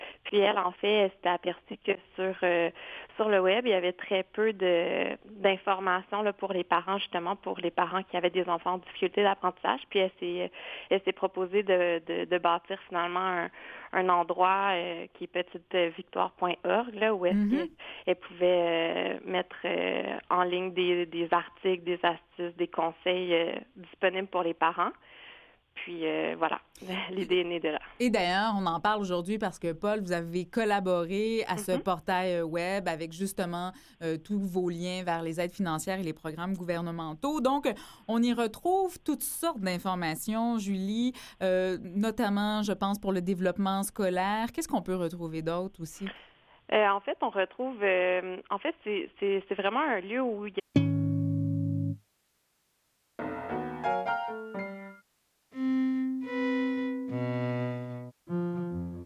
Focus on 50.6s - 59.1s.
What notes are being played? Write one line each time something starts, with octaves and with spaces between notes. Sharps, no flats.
G#2 D#3 C#4
F1 B1
D#2 B3 F#4
F#3 A#4 F5 G#5
F5 G5 A#5 F6
A3
G3 C7
C4
C4 B4
B2
F3
F2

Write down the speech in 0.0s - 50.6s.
Puis elle, en fait, elle s'était aperçue que sur sur le web, il y avait très peu de d'informations là pour les parents, justement pour les parents qui avaient des enfants en difficulté d'apprentissage. Puis elle s'est elle s'est proposée de, de, de, bâtir finalement un, un endroit qui est petitevictoire.org, là, où est-ce mm-hmm. qu'elle pouvait euh, mettre euh, en ligne des, des, articles, des astuces, des conseils euh, disponibles pour les parents. Puis voilà, l'idée est née de là. Et d'ailleurs, on en parle aujourd'hui parce que Paul, vous avez collaboré à ce Mm-hmm. portail web avec justement tous vos liens vers les aides financières et les programmes gouvernementaux. Donc, on y retrouve toutes sortes d'informations, Julie, notamment, je pense, pour le développement scolaire. Qu'est-ce qu'on peut retrouver d'autre aussi? Euh, en fait, on retrouve, euh, en fait, c'est vraiment un lieu où il y